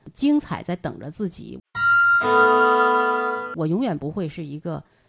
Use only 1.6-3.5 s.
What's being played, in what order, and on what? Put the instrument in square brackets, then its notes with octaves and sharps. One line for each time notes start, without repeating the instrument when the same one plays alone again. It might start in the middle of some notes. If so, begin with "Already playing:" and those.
[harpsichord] A#5 B5 [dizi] F6
[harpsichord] A3 D#4 [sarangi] B3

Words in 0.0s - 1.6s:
精彩在等着自己。